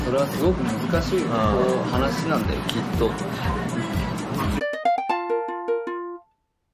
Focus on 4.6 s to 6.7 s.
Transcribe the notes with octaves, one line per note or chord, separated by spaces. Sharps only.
D5
D#5
F5
G5
F4 F5 A5
A#4
F4
A#4
F4